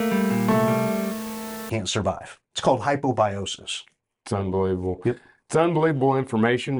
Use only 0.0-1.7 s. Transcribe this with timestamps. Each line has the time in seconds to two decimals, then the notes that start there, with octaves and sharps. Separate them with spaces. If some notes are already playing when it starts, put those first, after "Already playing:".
Already playing: A3 A#3
0.12 G3
0.30 A#2
0.48 C2 A3
0.68 G3